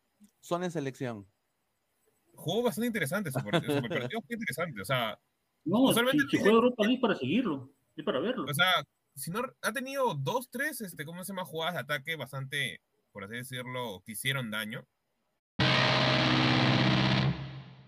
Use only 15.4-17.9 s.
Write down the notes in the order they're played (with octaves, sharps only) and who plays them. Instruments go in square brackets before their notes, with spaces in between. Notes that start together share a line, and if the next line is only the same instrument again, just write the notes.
[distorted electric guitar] C2 D#4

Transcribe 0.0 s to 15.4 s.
Sone selección. Jugó bastante interesante su partido. Su partido fue interesante. O sea, No, usualmente si, si juega Europa League para seguirlo, es para verlo. O sea, si no, ha tenido dos, tres, este, ¿cómo se llama? Jugadas de ataque bastante, por así decirlo, que hicieron daño.